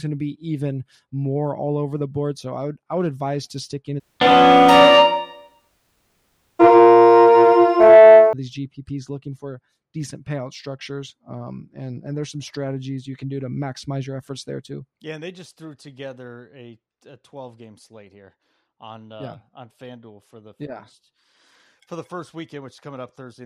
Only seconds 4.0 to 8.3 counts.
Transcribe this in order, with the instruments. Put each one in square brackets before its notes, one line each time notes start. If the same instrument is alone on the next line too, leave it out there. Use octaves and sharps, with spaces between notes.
[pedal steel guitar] F3 C#4 D4 [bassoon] B3
[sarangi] D5 [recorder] A#5
[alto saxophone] F4 [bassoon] A#4
[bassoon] A3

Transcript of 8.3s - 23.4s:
these GPPs looking for decent payout structures. Um, and and there's some strategies you can do to maximize your efforts there too. Yeah, and they just threw together a, a 12 game slate here on uh, yeah. on FanDuel for the first for the first weekend, which is coming up Thursday